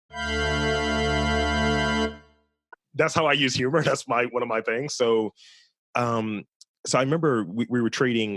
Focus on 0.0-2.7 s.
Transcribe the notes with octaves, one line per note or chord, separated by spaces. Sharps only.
D2 A3 F5 B5 G6